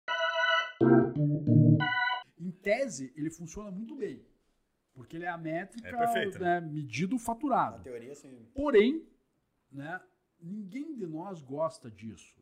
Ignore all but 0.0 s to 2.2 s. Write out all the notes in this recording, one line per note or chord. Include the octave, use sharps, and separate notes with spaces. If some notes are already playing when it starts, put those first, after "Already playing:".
E5 B5 F#6
C3 A#3 E4 F4 G4
D3
A#2 D3 D#3
F#5 B5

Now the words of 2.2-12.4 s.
Em tese, ele funciona muito bem. Porque ele é a métrica é perfeito, né, né? medido faturado. Na teoria, sim. Porém, né, ninguém de nós gosta disso.